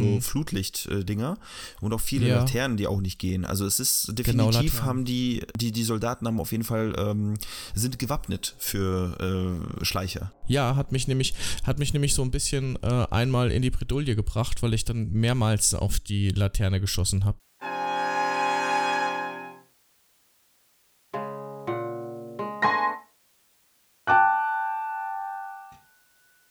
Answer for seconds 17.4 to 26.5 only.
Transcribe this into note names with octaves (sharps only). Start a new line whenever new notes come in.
C3 F3 D4 G#5
C#3 G#3
A#2 F#5
G#3
A3 B3 D4 G#5 C6 A#6
G5 A5 D6 F#6